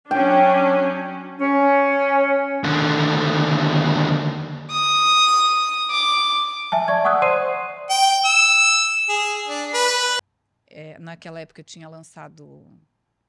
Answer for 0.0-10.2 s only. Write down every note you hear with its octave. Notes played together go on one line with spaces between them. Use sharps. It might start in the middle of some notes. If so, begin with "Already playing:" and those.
F#3 C#4 D4 G5
C#4
D#2 D3
D#6
D6
E5 G#5 A5
D5 C#6 G#6
F#5 C#6 D#6 E6 F#6
C5 D5 C6 C7 D#7
G5
E6
G#4
D4
B4